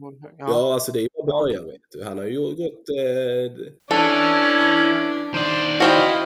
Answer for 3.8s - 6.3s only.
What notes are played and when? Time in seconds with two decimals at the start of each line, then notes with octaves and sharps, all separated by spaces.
3.91 E3 C#4 D4 A4
5.34 D#3 C5 D5
5.80 E4 F#4 C5 D#5 F5 G5